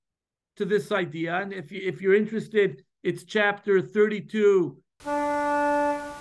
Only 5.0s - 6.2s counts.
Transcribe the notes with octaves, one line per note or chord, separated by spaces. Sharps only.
D4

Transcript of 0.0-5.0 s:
to this idea. And if you, if you're interested, it's chapter 32